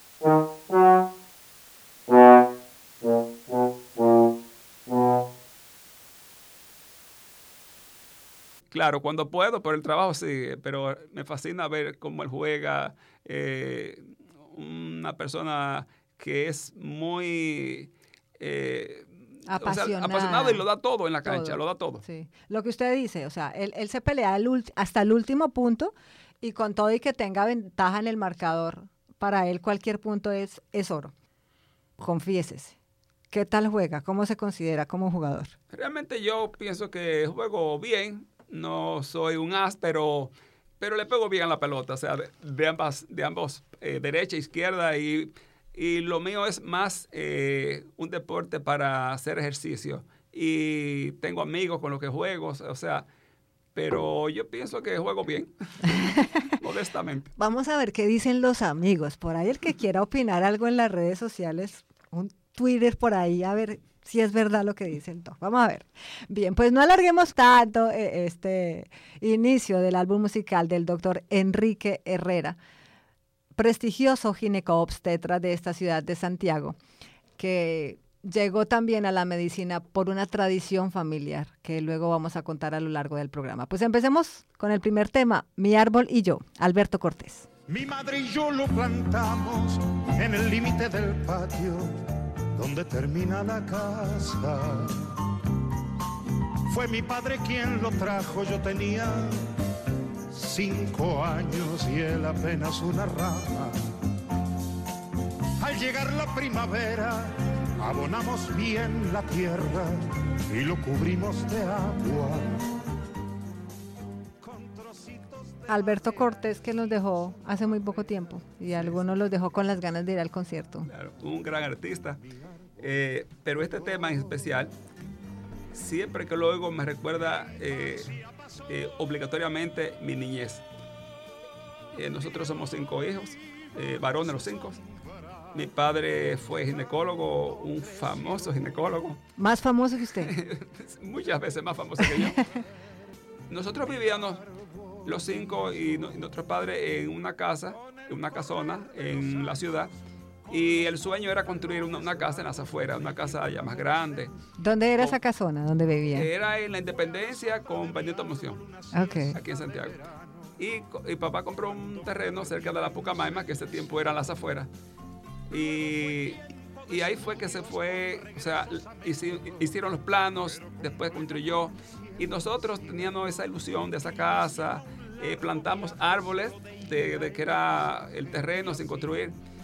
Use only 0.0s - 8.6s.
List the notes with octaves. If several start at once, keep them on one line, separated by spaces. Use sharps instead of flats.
D#3
F#3
B2
A#2
B2
A#2
B2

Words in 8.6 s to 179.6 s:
Claro, cuando puedo, pero el trabajo sigue, pero me fascina ver cómo él juega. una persona que es muy apasionado. y lo da todo en la cancha, lo da todo. Sí. Lo que usted dice, o sea, él, se pelea hasta el último punto y con todo y que tenga ventaja en el marcador, para él cualquier punto es, es oro. Confiésese. ¿Qué tal juega? ¿Cómo se considera como jugador? Realmente yo pienso que juego bien. No soy un as, pero, pero le pego bien la pelota. O sea, de, ambas, de ambos, eh, derecha, izquierda y y lo mío es más eh, un deporte para hacer ejercicio. Y tengo amigos con los que juego, o sea, pero yo pienso que juego bien, modestamente. Vamos a ver qué dicen los amigos. Por ahí el que quiera opinar algo en las redes sociales, un Twitter por ahí, a ver si es verdad lo que dicen todos. Vamos a ver. Bien, pues no alarguemos tanto eh, este inicio del álbum musical del doctor Enrique Herrera, prestigioso gineco-obstetra de esta ciudad de Santiago, que llegó también a la medicina por una tradición familiar que luego vamos a contar a lo largo del programa. Pues empecemos con el primer tema, Mi árbol y yo, Alberto Cortés. Mi madre y yo lo plantamos en el límite del patio donde termina la casa. Fue mi padre quien lo trajo, yo tenía cinco años y él apenas una rama. Al llegar la primavera, abonamos bien la tierra y lo cubrimos de agua. Alberto Cortés que nos dejó hace muy poco tiempo y algunos los dejó con las ganas de ir al concierto. Claro, un gran artista. Eh, pero este tema en especial, siempre que lo oigo me recuerda eh, eh, obligatoriamente mi niñez. nosotros somos cinco hijos, varones los cinco. Mi padre fue ginecólogo, un famoso ginecólogo. ¿Más famoso que usted? Muchas veces más famoso que yo. Nosotros vivíamos los cinco y, nuestro padre en una casa, en una casona en la ciudad. Y el sueño era construir una, casa en las afueras, una casa ya más grande. ¿Dónde era esa casona? ¿Dónde vivía? Era en la Independencia con Benito Moción. Okay. Aquí en Santiago. Y, y, papá compró un terreno cerca de la Pucamaima, que ese tiempo eran las afueras. Y, ahí fue que se fue, o sea, hicieron los planos, después construyó. Y nosotros teníamos esa ilusión de esa casa, eh, plantamos árboles de, que era el terreno sin construir.